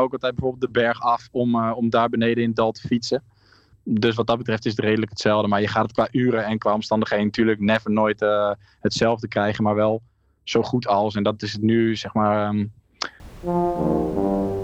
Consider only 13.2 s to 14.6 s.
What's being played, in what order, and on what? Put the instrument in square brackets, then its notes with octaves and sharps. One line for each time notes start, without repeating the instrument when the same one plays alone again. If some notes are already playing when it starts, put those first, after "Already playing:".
[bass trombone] F3
D#2
G2